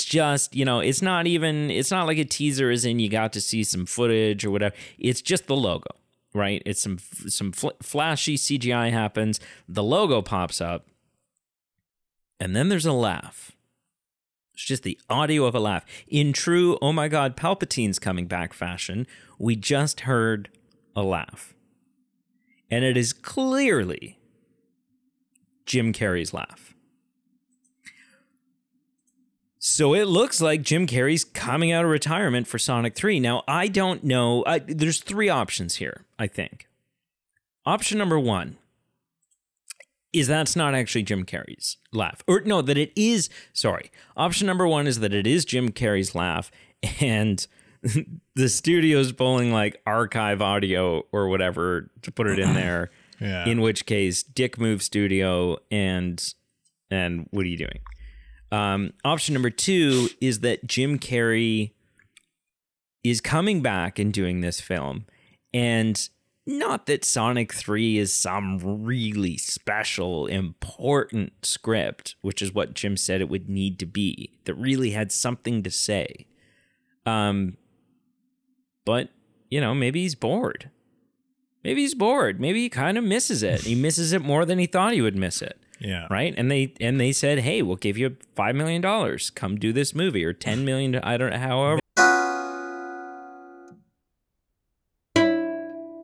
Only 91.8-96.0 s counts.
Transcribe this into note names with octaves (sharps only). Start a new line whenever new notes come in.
B3 C#4 F4 F#4 B4
E4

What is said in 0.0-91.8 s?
just you know it's not even it's not like a teaser as in you got to see some footage or whatever it's just the logo right? It's some some fl- flashy cgi happens the logo pops up and then there's a laugh. It's just the audio of a laugh. In true oh my god palpatine's coming back fashion we just heard a laugh. And it is clearly jim carrey's laugh so it looks like Jim Carrey's coming out of retirement for Sonic 3. Now, I don't know. I, there's three options here, I think. Option number one is that's not actually Jim Carrey's laugh. Or no, that it is, sorry. Option number one is that it is Jim Carrey's laugh and the studio's pulling like archive audio or whatever to put it in there. yeah. In which case, Dick Move Studio and and what are you doing? Um, option number two is that Jim Carrey is coming back and doing this film. And not that Sonic 3 is some really special, important script, which is what Jim said it would need to be, that really had something to say. Um, but, you know, maybe he's bored. Maybe he's bored. Maybe he kind of misses it. He misses it more than he thought he would miss it. Yeah. Right. And they and they said, hey, we'll give you five million dollars. Come do this movie, or ten million. I don't know, however